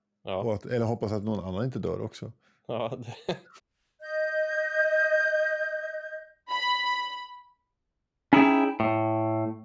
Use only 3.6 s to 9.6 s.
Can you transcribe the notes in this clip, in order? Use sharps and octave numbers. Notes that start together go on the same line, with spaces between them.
D#5 G6
B5
C#4 D#4 E4 G4 G#4 G5
A2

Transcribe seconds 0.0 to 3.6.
Ja, att, eller hoppas att någon annan inte dör också. ja, det,